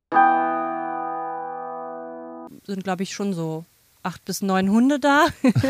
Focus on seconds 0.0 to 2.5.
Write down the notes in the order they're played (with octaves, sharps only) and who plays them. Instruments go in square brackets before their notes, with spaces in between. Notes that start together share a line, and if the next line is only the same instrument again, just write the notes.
[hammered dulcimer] E3 B3 G5